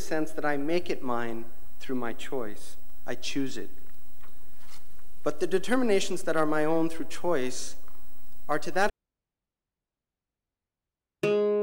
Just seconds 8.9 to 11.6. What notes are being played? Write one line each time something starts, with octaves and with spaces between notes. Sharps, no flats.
G#3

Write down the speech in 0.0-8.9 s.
sense that I make it mine through my choice. I choose it. But the determinations that are my own through choice are to that